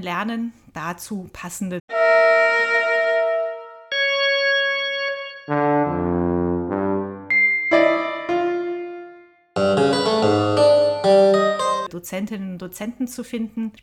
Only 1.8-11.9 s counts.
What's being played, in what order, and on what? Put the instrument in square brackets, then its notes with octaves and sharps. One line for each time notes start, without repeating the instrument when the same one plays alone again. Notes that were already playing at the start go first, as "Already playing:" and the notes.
[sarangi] A#4 [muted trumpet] E5
[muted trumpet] E5
[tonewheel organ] C#5 C#6
[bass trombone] D3
F2
G2
[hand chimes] C7
[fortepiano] E4 D5 D#5
F4
[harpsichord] G2
C#3
B4
A3
G#2
D4
G3
D#5
C5